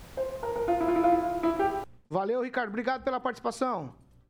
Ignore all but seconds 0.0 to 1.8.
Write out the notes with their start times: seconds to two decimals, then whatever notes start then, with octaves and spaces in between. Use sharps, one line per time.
0.17 C5
0.43 A#4
0.56 A#4
0.68 F4
0.81 E4
0.88 F4
0.96 E4
1.04 F4
1.12 E4
1.43 E4
1.59 G4